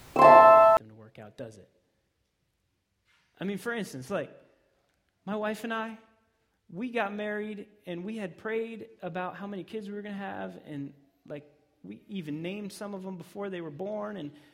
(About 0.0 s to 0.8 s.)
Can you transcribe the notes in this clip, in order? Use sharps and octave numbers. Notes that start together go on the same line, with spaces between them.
E5 A5 C6 E6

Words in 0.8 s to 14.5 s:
them to work out, does it? I mean, for instance, like my wife and I, we got married and we had prayed about how many kids we were going to have and like we even named some of them before they were born and